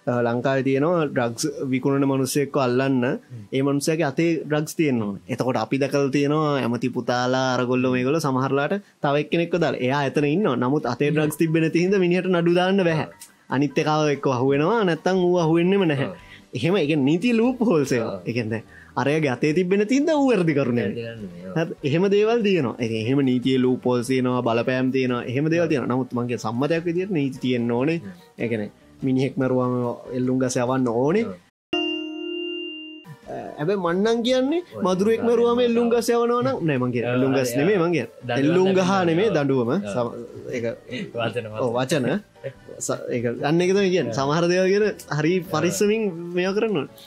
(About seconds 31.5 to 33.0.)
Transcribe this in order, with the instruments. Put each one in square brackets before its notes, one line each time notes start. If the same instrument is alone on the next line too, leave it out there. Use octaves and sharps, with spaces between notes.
[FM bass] D#4 [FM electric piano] F4 [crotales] F7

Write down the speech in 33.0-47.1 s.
ඇබ මන්නන් කියන්නේ මදුරුවෙක් මරුවම එල්ලුම් ගස යවනවන නෑමගේ එල්ලුම් ගස් නෙමේ මගේ එල්ලුම් ගහ නෙමේ දඩුවම වචන අන්න එකත කිය සමහර දෙවගෙන හරි පරිස්සමින් මෙය කරන්න